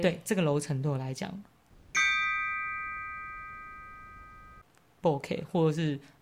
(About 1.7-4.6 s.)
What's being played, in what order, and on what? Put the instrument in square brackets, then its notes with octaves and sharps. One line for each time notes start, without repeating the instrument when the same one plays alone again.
[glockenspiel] D#6 G6 B6 C#7 D7